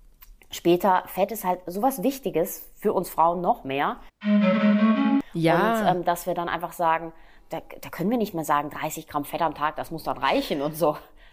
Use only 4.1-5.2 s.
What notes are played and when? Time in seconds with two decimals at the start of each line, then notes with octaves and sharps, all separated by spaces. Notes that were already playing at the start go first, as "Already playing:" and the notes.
4.22 G#3
4.41 F#3
4.53 A3
4.59 G#3
4.77 A3
4.95 C#4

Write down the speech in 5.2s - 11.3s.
Ja. Und ähm, dass wir dann einfach sagen, da, da können wir nicht mehr sagen, 30 Gramm Fett am Tag, das muss dann reichen und so.